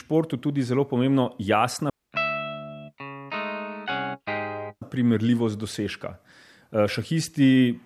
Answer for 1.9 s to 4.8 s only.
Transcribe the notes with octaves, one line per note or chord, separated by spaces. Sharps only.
D2 E5
C#3
G#3 A3 D#4
C2 C#4 G#4 F#5
G#2 G#3 D#4 G4 G#4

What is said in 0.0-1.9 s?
športu tudi zelo pomembno, jasna